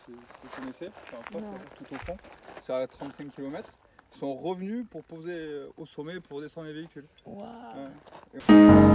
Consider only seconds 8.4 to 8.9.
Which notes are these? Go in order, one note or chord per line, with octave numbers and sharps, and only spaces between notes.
G#3 D#4
F#1